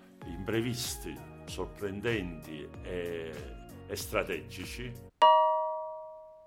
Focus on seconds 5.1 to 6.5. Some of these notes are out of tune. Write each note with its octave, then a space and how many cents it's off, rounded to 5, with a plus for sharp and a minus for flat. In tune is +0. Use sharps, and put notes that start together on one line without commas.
D#5 +15 A#5 +35 D6 -40